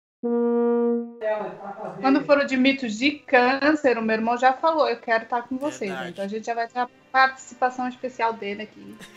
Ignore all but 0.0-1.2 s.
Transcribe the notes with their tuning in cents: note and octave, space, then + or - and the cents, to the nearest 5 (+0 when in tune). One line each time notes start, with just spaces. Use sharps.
A#3 +25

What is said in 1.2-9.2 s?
quando for o de mitos de câncer, o meu irmão já falou, eu quero estar com vocês. Verdade. né? Então a gente já vai ter a participação especial dele aqui,